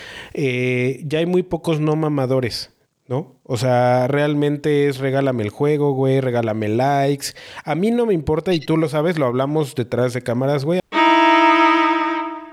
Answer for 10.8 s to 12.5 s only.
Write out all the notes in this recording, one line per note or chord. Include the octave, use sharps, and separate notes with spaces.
D#4 E4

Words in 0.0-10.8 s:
eh, ya hay muy pocos no mamadores. ¿No? O sea, realmente es regálame el juego, güey, regálame likes. A mí no me importa, y tú lo sabes, lo hablamos detrás de cámaras, güey.